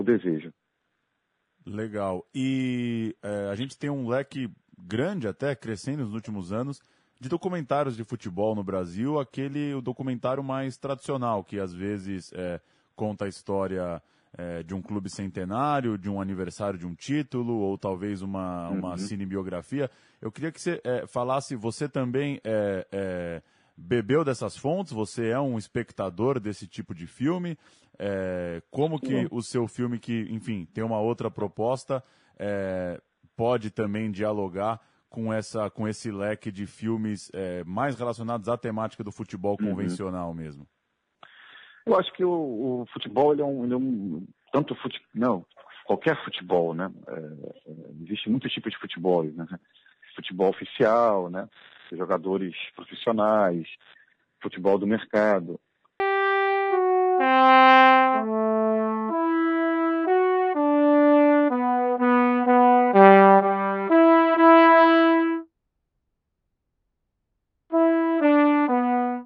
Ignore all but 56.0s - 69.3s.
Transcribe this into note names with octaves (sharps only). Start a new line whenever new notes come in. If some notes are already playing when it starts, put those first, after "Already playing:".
Already playing: G4
F#4
C4
A3
E4
F#4
D4
B3
B3
B3
G3
G3
E4
E4
E4
D4
B3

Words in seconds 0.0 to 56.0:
desejo. Legal. E é, a gente tem um leque grande até, crescendo nos últimos anos, de documentários de futebol no Brasil, aquele o documentário mais tradicional, que às vezes é, conta a história é, de um clube centenário, de um aniversário de um título, ou talvez uma, uma uhum. cinebiografia. Eu queria que você é, falasse, você também é, é, bebeu dessas fontes, você é um espectador desse tipo de filme, é, como que uhum. o seu filme, que, enfim, tem uma outra proposta, é, pode também dialogar com, essa, com esse leque de filmes mais relacionados à temática do futebol uhum. convencional mesmo? Eu acho que o, o futebol ele é, um, ele é um tanto futebol, não, qualquer futebol, né? É, é, existe muitos tipos de futebol, né? Futebol oficial, né? Jogadores profissionais, futebol do mercado.